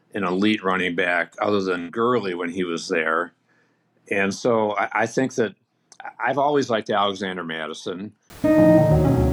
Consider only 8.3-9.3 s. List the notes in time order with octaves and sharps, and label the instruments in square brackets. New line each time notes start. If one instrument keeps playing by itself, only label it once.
[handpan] D4 [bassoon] D#4
[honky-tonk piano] A2 [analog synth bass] F3
[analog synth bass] A#2 [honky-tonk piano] D#3
[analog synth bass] D#2 [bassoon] F#3
[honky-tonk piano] B1 [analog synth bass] C#4
[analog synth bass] D2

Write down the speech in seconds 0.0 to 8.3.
an elite running back other than Gurley when he was there. And so I, I think that I've always liked Alexander Mattison.